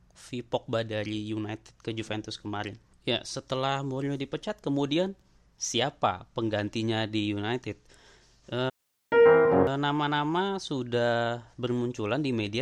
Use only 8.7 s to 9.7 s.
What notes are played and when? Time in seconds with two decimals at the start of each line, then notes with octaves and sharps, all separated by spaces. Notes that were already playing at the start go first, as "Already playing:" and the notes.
9.12 A#4
9.26 E3 C4
9.52 F#2 A#2 C#3